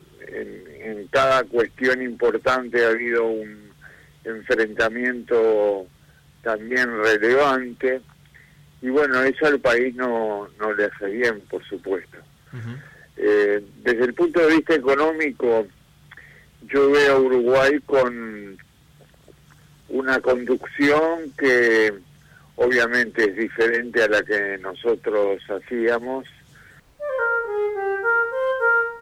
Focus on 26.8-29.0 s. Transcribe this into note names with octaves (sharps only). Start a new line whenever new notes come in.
D5
C5
A#4
A#4
G#4
G4
A#4
C5
A#4